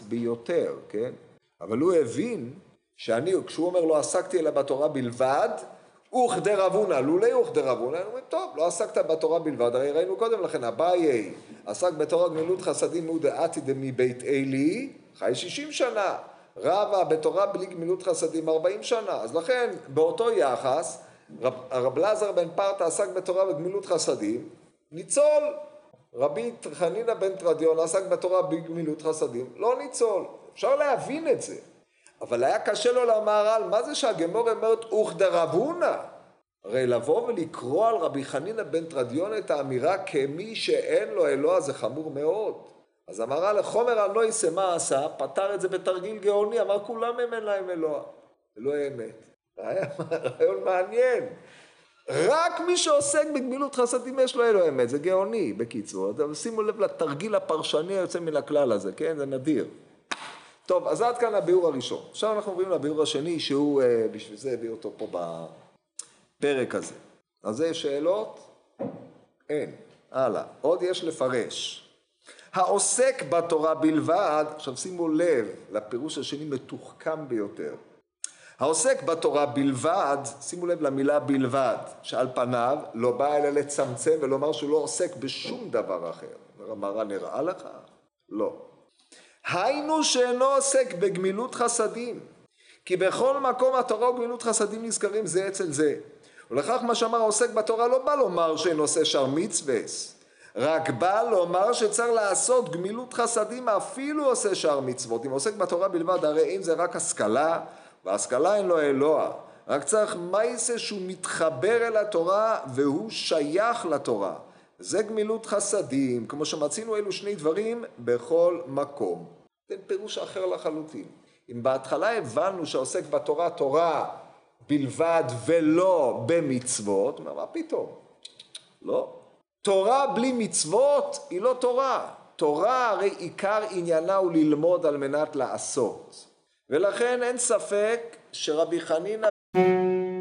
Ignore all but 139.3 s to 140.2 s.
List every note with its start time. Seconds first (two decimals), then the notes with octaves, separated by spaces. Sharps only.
139.55 F#3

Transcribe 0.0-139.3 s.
ביותר, כן? אבל הוא הבין שאני, כשהוא אומר לא עסקתי אלא בתורה בלבד, וכדרבונה, לולי וכדרבונה, הם אומרים, טוב, לא עסקת בתורה בלבד, הרי ראינו קודם לכן, אביי עסק בתורה גמילות חסדים הוא דעתי דמבית אלי, חי שישים שנה, רבה בתורה בלי גמילות חסדים ארבעים שנה, אז לכן באותו יחס, רב, רב לזר בן פרטה עסק בתורה בגמילות חסדים, ניצול, רבי חנינא בן תרדיון עסק בתורה בגמילות חסדים, לא ניצול, אפשר להבין את זה. אבל היה קשה לו למהר"ל, מה זה שהגמור אומרת אוכדרבונה? הרי לבוא ולקרוא על רבי חנינא בן תרדיון את האמירה כמי שאין לו אלוה זה חמור מאוד. אז המהר"ל לחומר על לא יישא מה עשה, פתר את זה בתרגיל גאוני, אמר כולם הם אין להם אלוה. אלוהי אמת. היה רעיון מעניין. רק מי שעוסק בגמילות חסדים יש לו אלוהי אמת, זה גאוני בקיצור. שימו לב לתרגיל הפרשני היוצא מן הכלל הזה, כן? זה נדיר. טוב, אז עד כאן הביאור הראשון. עכשיו אנחנו עוברים לביאור השני, שהוא, אה, בשביל זה הביא אותו פה בפרק הזה. אז זה שאלות? אין. הלאה. עוד יש לפרש. העוסק בתורה בלבד, עכשיו שימו לב, לפירוש השני מתוחכם ביותר. העוסק בתורה בלבד, שימו לב למילה בלבד, שעל פניו לא בא אלא לצמצם ולומר שהוא לא עוסק בשום דבר אחר. אומר נראה לך? לא. היינו שאינו עוסק בגמילות חסדים, כי בכל מקום התורה וגמילות חסדים נזכרים זה אצל זה. ולכך מה שאמר העוסק בתורה לא בא לומר שאין עושה שר מצווה, רק בא לומר שצריך לעשות גמילות חסדים אפילו עושה שאר מצוות. אם עוסק בתורה בלבד, הרי אם זה רק השכלה, והשכלה אין לו אלוה. רק צריך מייסה שהוא מתחבר אל התורה והוא שייך לתורה. זה גמילות חסדים, כמו שמצינו אלו שני דברים בכל מקום. זה פירוש אחר לחלוטין. אם בהתחלה הבנו שעוסק בתורה תורה בלבד ולא במצוות, מה פתאום? לא. תורה בלי מצוות היא לא תורה. תורה הרי עיקר עניינה הוא ללמוד על מנת לעשות. ולכן אין ספק שרבי חנינא